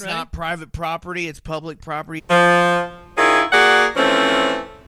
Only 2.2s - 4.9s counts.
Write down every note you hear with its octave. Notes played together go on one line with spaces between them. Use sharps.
F3
D#3 C#4 E4 F4 G#4
A#3 F#4 G#4 D5 F#5
E3 F3 A3 C4 C#4